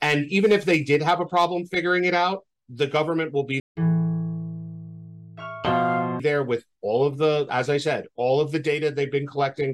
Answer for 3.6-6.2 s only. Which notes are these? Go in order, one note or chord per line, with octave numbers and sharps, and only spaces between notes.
A2 E3
E5 C#6 F6
B2 F3 F5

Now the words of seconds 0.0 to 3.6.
And even if they did have a problem figuring it out, the government will be